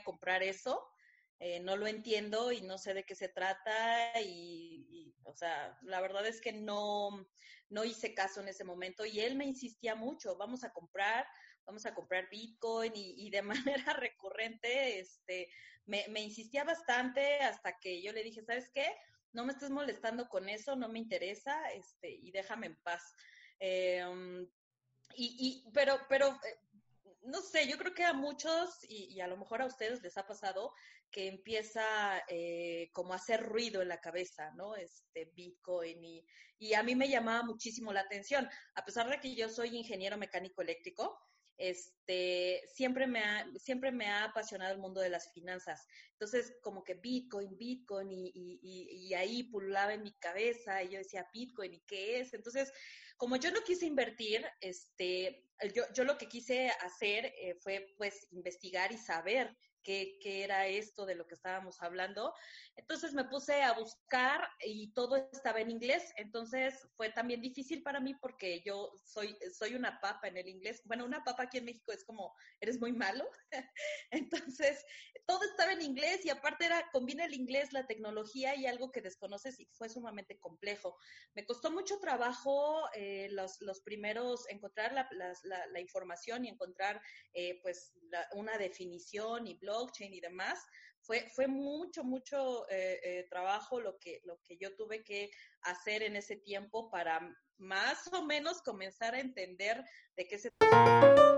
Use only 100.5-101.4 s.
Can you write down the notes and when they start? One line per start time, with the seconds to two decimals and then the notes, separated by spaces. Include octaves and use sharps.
100.61 A4
100.72 A#2 A#4
100.86 A#4
101.01 C#4 C#5
101.17 D5